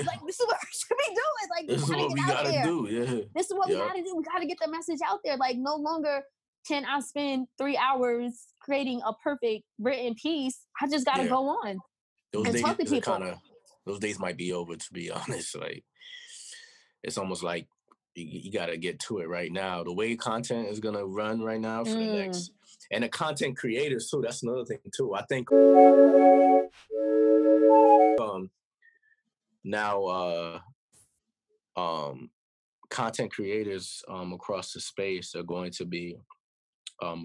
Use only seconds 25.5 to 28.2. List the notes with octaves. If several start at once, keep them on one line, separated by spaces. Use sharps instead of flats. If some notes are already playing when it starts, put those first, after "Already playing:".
Already playing: C#4 F#4 A4 C#5
F#5
E5
F#5
D#4 A4 C#5
A5
G#5
F#5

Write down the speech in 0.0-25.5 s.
like this is what we should be doing. Like this is what we gotta there. do. Yeah. This is what we gotta do. We gotta get the message out there. Like no longer can I spend three hours creating a perfect written piece. I just gotta yeah. go on those and days talk to people. Kinda, those days might be over to be honest. Like it's almost like you, you got to get to it right now. The way content is gonna run right now for mm. the next and the content creators too. That's another thing too. I think